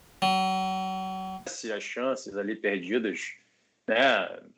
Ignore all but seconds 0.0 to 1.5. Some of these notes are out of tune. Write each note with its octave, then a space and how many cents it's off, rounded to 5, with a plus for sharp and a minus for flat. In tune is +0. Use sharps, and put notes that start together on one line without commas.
F#3 +35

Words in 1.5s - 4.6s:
Se as chances ali perdidas, né?